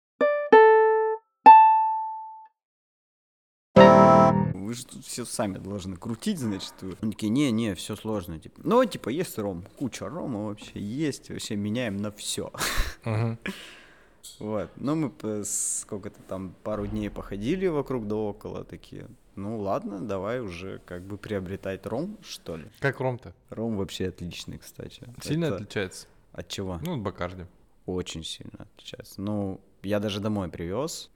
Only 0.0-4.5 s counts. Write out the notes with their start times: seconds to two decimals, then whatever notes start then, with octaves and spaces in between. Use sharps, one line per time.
0.21 D5
0.52 A4
1.46 A5
3.76 D#1 G2 G3 A3 C4 E4 C5 A#5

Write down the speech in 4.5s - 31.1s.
Вы же тут все сами должны крутить, значит. Вы. Они такие, не-не, все сложно. Типа. Ну, типа, есть ром, куча рома вообще есть, вообще меняем на все. Мгм. Вот. Ну, мы сколько-то там пару дней походили вокруг да около, такие. Ну ладно, давай уже как бы приобретать ром, что ли. Как ром-то? Ром вообще отличный, кстати. Сильно Это- отличается? От чего? Ну, от Бакарди. Очень сильно отличается. Ну, я даже домой привез.